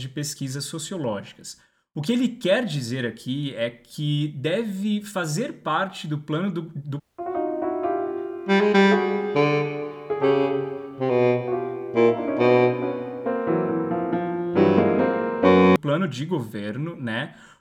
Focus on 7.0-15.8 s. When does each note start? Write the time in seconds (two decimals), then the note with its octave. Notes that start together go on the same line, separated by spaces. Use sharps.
7.18 F4
7.26 F#4
7.34 D#4 F4
7.62 E4 F#4
7.83 F4 G4
8.48 G3
8.61 G#3
8.74 G3
8.91 F#4 G#4
9.35 D3
10.10 G#4
10.21 C#3 G4 A4
11.00 C3
11.09 B2
11.48 F#4
11.52 F4 G4
11.95 A#2 E4 F#4
12.06 D#4 F4
12.17 D4 E4
12.28 C#4 D#4
12.39 B2 C4 D4
12.82 B3 C#4
13.26 A#3 C4
13.47 E3 F#3
13.69 E3
13.91 F3
14.13 F3
14.55 G2 E3 F#3
14.77 G#3 A#3
14.99 A#3 C4
15.43 F#2 B3 C#4